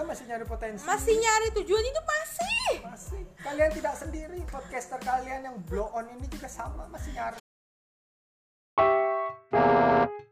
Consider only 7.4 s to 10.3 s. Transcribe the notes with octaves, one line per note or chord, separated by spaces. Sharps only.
G4 E5 C#6
E2 C3 A#3 G#4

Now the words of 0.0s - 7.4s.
masih nyari potensi masih nyari tujuan itu masih. masih kalian tidak sendiri podcaster kalian yang blow on ini juga sama masih nyari